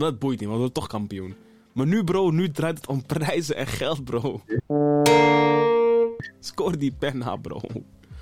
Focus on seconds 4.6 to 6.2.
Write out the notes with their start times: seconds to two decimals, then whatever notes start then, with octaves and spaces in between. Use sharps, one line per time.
4.71 D3
5.06 A#3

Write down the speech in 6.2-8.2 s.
Scoor die penna, bro.